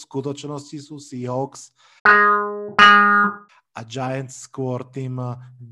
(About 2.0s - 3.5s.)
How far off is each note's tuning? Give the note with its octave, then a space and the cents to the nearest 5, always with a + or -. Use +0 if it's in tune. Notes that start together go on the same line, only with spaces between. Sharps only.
G#3 -10
G#3 -25